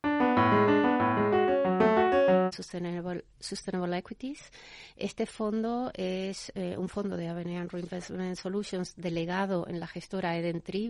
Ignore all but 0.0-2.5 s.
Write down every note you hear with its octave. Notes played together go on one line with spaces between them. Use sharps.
D4
B3
A2
G#3
D4
B3
A2
G#3
F#4
C#4
F#3
A3
F#4
C#4
F#3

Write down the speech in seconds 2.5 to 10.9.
Sustainable, Sustainable Equities. Este fondo es eh, un fondo de Avenue Investment Solutions delegado en la gestora Eden Tree